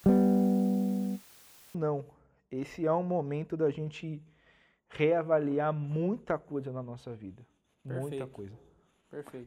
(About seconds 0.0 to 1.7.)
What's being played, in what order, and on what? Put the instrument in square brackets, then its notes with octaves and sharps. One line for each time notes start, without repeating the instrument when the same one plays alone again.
[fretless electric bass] G3 B3